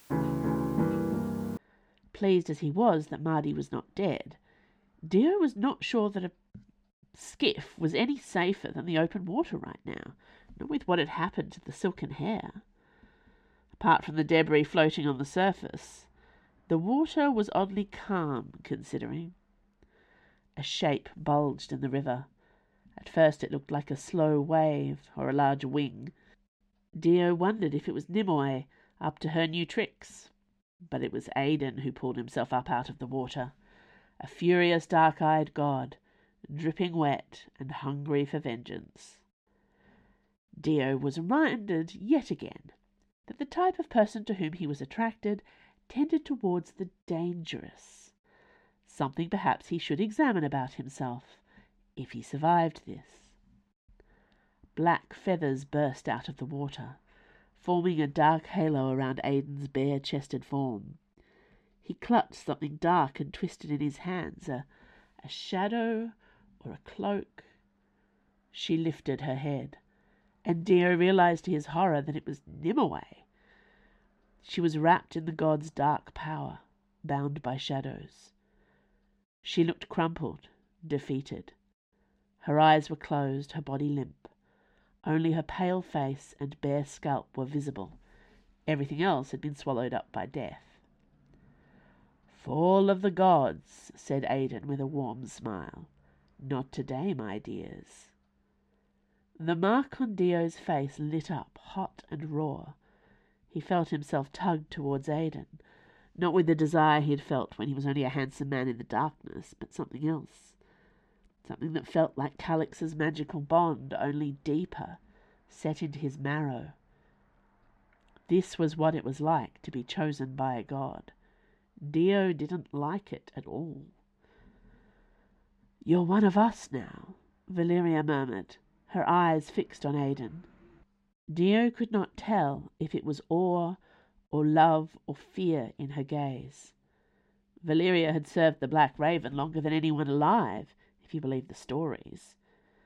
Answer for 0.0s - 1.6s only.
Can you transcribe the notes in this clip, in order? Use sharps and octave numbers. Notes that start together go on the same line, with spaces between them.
D2 C#3 E3
D2 C#3 E3
G2 E3 A#3
G2 E3 A#3